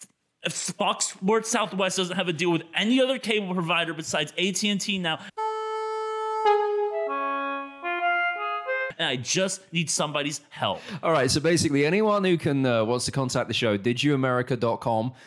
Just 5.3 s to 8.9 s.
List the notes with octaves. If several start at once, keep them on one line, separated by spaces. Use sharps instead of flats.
A4
G#4
E5
C#4
F4
F5
G#4
C5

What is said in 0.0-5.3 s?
Fox Sports Southwest doesn't have a deal with any other cable provider besides AT&T now,